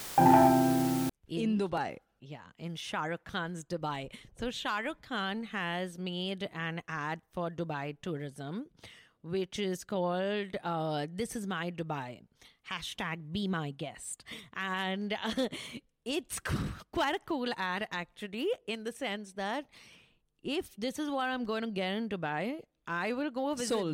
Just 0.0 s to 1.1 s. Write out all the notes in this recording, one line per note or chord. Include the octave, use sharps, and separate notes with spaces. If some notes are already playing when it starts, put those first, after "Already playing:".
C3 F3 C4 E4 G5
A5
E5 G5